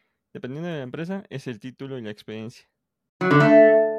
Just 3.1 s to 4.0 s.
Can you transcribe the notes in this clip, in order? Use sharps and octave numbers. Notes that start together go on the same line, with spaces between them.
F#3
D3
A3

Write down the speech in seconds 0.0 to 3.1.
dependiendo de la empresa, es el título y la experiencia.